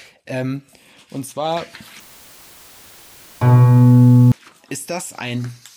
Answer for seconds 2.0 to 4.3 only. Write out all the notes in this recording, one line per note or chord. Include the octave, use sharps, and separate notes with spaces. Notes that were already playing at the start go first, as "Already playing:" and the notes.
B2